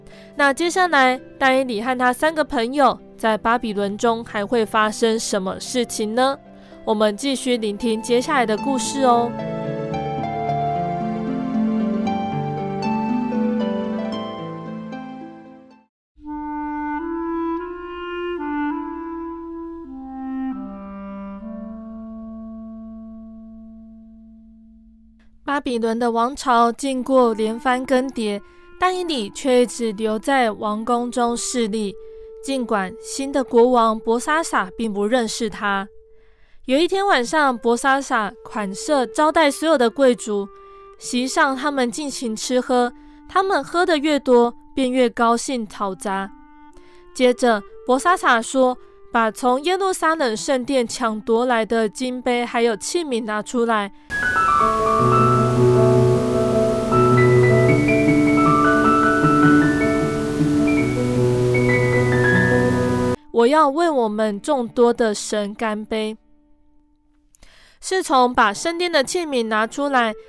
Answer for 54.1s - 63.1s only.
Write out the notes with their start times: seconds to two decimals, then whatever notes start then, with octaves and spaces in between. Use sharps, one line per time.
54.10 G#6
54.23 F#6
54.36 E6
54.48 D6
54.59 A3 C#6
54.80 A3
54.86 D6
54.99 B2
55.12 E6
55.18 A3
55.37 A3
55.56 B2
55.76 A3
55.95 B2
56.14 B2
56.34 A3
56.53 A3
56.72 A3
56.91 B2 E6
57.11 B2
57.17 B6
57.30 B2
57.43 B6
57.50 A3
57.68 D3 C#7
57.88 A3 D7
58.07 D3 C#7
58.27 A3 C#7
58.37 E6
58.46 D3 D6
58.64 A3 F#6
58.84 A3 E6
59.03 A3 F#6
59.22 D3 E6
59.43 D3 F#6
59.62 D3 A6
59.80 A3 C#7
60.01 D3
60.20 A3
60.39 D3
60.58 A3
60.67 D7
60.77 B2 C#7
60.96 B3
61.15 B2
61.35 B2
61.54 B3 C#7
61.69 B6
61.73 B2 C#7
61.93 B3 B6
62.12 B2 A6
62.24 G#6
62.31 F#3 A6
62.51 B3
62.70 B3
62.89 B3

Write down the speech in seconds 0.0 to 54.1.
那接下来，戴伊里和他三个朋友在巴比伦中还会发生什么事情呢？我们继续聆听接下来的故事哦。巴比伦的王朝经过连番更迭，但伊里却一直留在王宫中侍立。尽管新的国王博沙撒并不认识他。有一天晚上，博沙撒款设招待所有的贵族，席上他们尽情吃喝。他们喝得越多，便越高兴嘈杂。接着，博沙撒说：“把从耶路撒冷圣殿抢夺来的金杯还有器皿拿出来。”